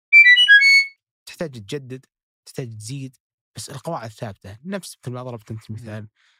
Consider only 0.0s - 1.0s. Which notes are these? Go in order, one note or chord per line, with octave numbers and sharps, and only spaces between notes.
D7
B6
F#7
G#6
C#7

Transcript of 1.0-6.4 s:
تحتاج تجدد تحتاج تزيد بس القواعد ثابته نفس مثل ما ضربت أنت مثال